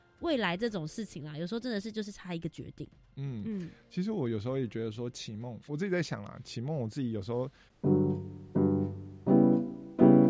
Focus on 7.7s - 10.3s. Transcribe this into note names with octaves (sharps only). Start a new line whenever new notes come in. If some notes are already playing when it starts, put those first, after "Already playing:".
G2 D3 F#3
G2 D3 F#3
C#3 G3 B3 E4
C#3 G3 B3 E4